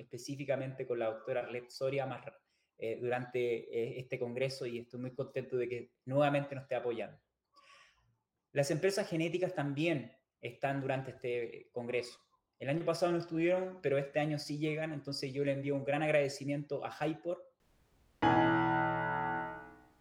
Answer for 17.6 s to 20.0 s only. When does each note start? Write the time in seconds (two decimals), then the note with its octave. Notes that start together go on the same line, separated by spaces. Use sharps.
18.22 B1 E3 G#5 F#7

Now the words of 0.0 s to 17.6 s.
específicamente con la doctora Arlette Soria más, eh, durante eh, este congreso y estoy muy contento de que nuevamente nos esté apoyando. Las empresas genéticas también están durante este congreso. El año pasado no estuvieron, pero este año sí llegan, entonces yo le envío un gran agradecimiento a Hyper,